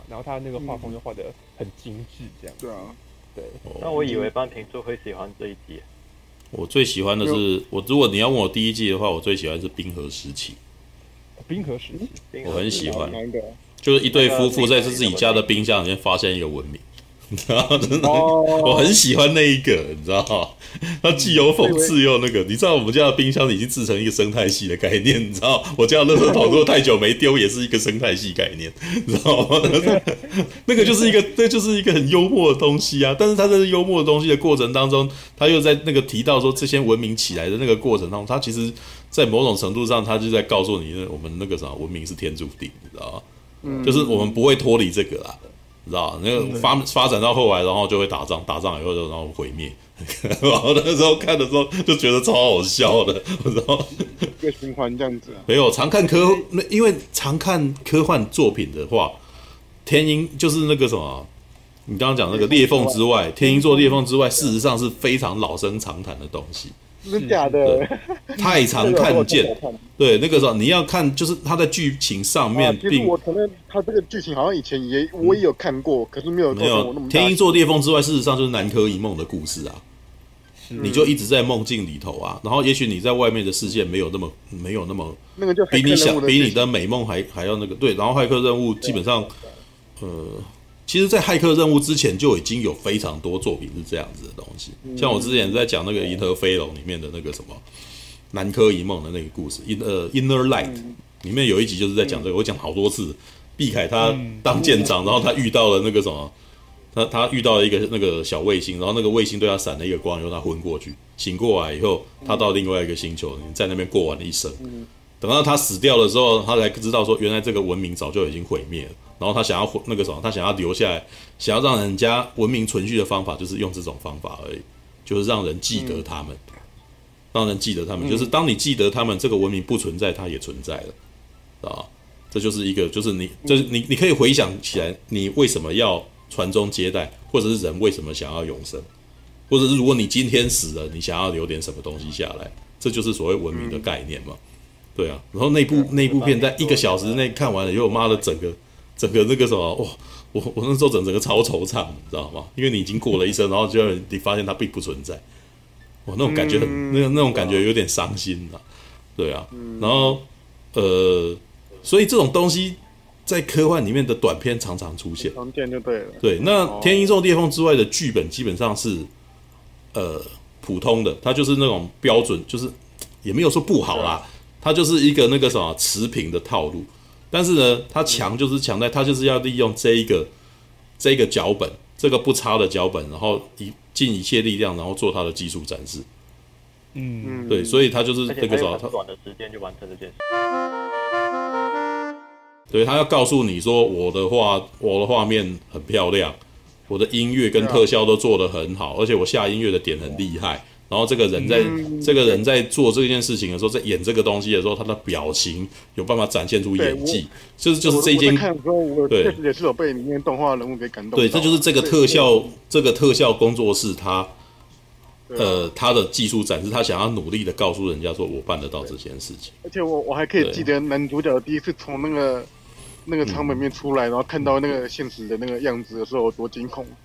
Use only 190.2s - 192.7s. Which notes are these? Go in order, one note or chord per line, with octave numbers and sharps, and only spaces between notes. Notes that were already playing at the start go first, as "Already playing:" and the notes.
Already playing: D5
F4
C4
A#4
D5
F4
C4
A#4
D4